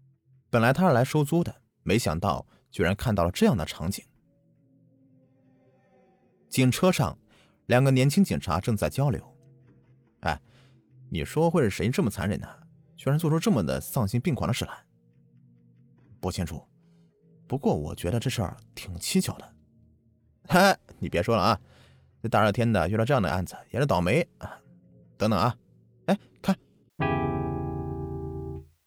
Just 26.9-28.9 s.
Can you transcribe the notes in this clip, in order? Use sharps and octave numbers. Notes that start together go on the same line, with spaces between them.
G1 E2 C#3 E4 G4 G#5